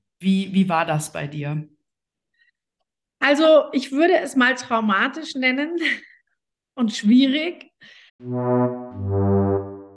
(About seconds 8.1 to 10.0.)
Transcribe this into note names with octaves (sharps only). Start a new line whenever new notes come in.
B2
G2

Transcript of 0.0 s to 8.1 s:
Wie, wie war das bei dir? Also ich würde es mal traumatisch nennen und schwierig